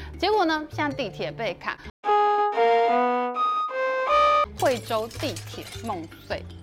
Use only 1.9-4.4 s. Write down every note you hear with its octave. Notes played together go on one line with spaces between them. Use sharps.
G#4
A#4 F5
B3
D#6
C5
D5 D#6